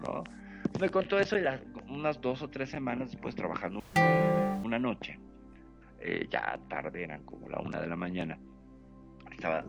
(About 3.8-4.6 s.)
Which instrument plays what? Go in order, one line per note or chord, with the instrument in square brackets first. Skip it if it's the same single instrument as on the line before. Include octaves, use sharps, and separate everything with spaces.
[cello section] D3 G3 [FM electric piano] E3 [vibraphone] F4 C5 [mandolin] G4